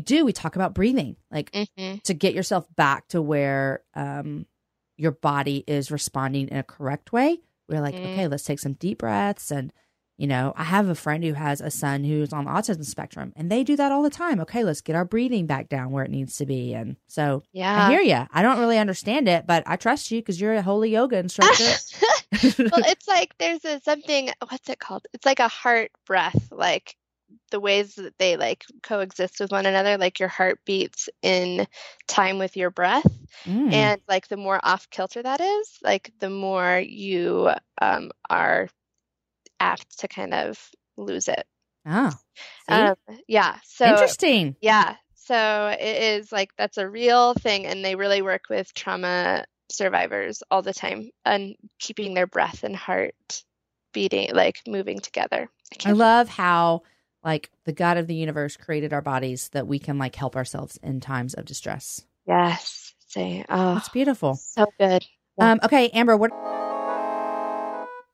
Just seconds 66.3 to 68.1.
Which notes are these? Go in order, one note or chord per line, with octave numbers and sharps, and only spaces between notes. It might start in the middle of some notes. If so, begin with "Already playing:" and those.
Already playing: A3 C4 D#4 G#4
D#5
D5
D#5
C#5
B4
C5
B4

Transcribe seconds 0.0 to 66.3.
do. We talk about breathing, like hmm to get yourself back to where um your body is responding in a correct way. We're like, Mm. okay, let's take some deep breaths and. You know, I have a friend who has a son who's on the autism spectrum, and they do that all the time. Okay, let's get our breathing back down where it needs to be. And so Yeah. I hear you. I don't really understand it, but I trust you because you're a holy yoga instructor. well, it's like there's a something. What's it called? It's like a heart breath. Like the ways that they like coexist with one another. Like your heart beats in time with your breath, Mm. and like the more off kilter that is, like the more you um, are apt to kind of lose it. oh. Um, yeah. So interesting. Yeah. So it is like that's a real thing, and they really work with trauma survivors all the time and keeping their breath and heart beating, like moving together. I can't- love how like the God of the universe created our bodies that we can like help ourselves in times of distress. Yes. Say, oh, That's beautiful. so good. Yeah. Um, okay, Amber, what